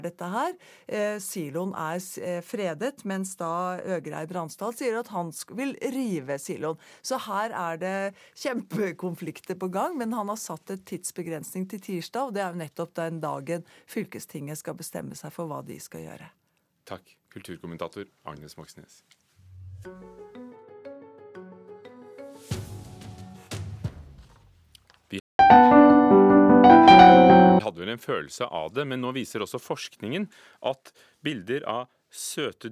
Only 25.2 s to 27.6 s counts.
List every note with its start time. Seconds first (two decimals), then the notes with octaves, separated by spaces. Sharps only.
25.39 G5
25.50 B3 F#5 A5
25.71 D4
25.90 D4
26.11 G3
26.30 D4
26.49 B3
26.64 F#5
26.70 E4 G5
26.88 F#3 G5
26.99 F#5
27.09 C4
27.29 F#3 G5